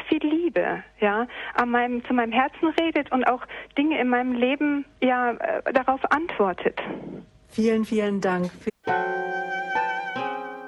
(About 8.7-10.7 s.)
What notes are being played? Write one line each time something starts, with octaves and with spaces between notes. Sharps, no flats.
F3 F#3 A4 F#5 G5 A5
B4 A5
C4 C#4 G#4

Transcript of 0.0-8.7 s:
viel Liebe, ja, an meinem, zu meinem Herzen redet und auch Dinge in meinem Leben, ja, äh, darauf antwortet. Vielen, vielen Dank für